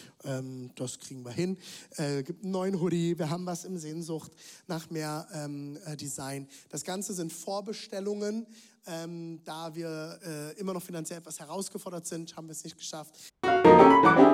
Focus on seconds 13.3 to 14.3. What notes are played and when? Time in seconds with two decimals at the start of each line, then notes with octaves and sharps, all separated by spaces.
13.43 F#4 F5
13.64 F3 A#3 D#4 A#4 A5
13.78 C#4 G4 A4 A#4
13.90 B5
14.03 E3 F#3 F#5 D6
14.16 C4 D4 E4 G4 G#4